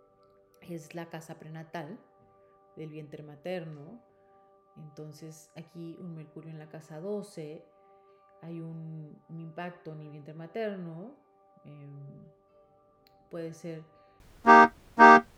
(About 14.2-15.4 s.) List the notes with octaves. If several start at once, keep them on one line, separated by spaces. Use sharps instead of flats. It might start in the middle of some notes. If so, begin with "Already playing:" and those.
A#3 D#4 G4
A#3 D#4 G4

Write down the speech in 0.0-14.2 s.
es la casa prenatal del vientre materno. Entonces aquí un Mercurio en la casa 12, hay un, impacto en el vientre materno. Em, puede ser